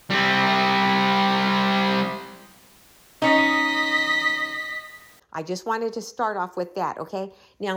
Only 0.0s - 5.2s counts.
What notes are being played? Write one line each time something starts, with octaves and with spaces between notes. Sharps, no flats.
G3 C4
C#4 D#4 D#5 B6